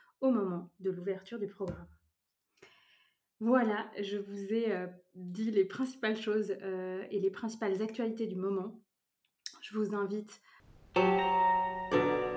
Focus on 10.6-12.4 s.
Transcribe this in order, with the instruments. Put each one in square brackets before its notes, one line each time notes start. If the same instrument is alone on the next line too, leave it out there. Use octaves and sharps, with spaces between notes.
[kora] F#3 [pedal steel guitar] G4 A5
[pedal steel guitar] A#5
[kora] B2 D3 D5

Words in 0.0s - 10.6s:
au moment de l'ouverture du programme. Voilà, je vous ai dit les principales choses et les principales actualités du moment. Je vous invite